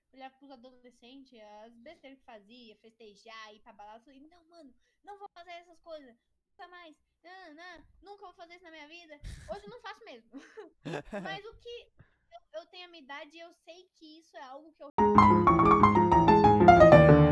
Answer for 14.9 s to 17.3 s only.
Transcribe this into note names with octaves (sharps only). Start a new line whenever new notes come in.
G#3 A#5
G#2 C6
B5
F3
A1 C#6
C#6
G#3 D6
C#6
G#2 C6
F3 A#5
A1 A#5
G#3 A5
G#2 G#5
F3
F5
A1 D#5
D#2 D5
D3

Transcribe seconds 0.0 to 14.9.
Olhava pros adolescentes, as besteiras que fazia, festejar, ir pra balada. eu Falei, não, mano, não vou fazer essas coisas. Nunca mais. Não, não, nunca vou fazer isso na minha vida. Hoje eu não faço mesmo. Mas o que eu, eu tenho a minha idade e eu sei que isso é algo que eu